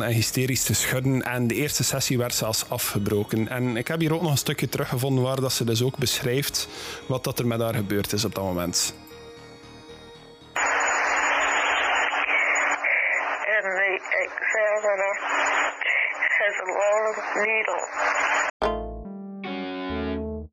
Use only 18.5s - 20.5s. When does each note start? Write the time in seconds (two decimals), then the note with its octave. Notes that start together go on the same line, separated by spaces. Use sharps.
18.62 A1 D#3 A3 F4
19.05 G3
19.45 C#4 F#4
19.90 D#2 A3